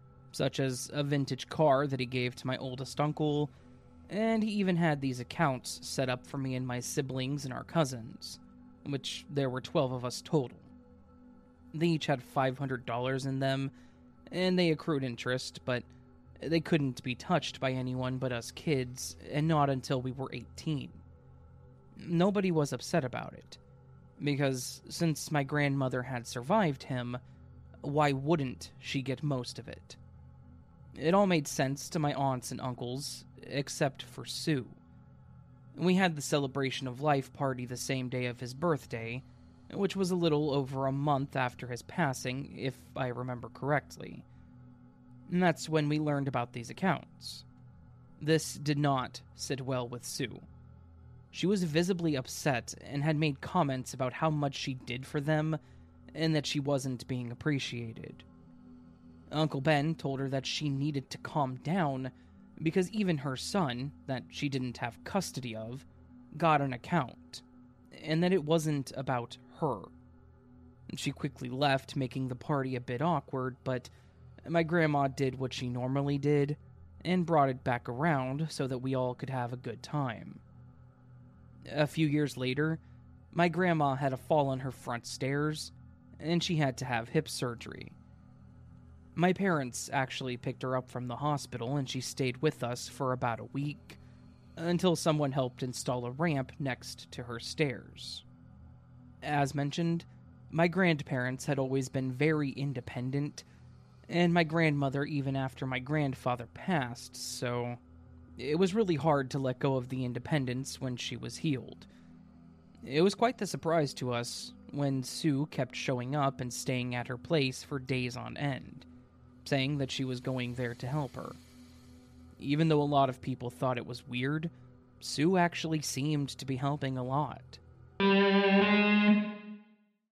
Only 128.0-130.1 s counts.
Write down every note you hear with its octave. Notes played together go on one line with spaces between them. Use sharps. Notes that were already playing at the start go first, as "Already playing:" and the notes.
Already playing: G3
G#3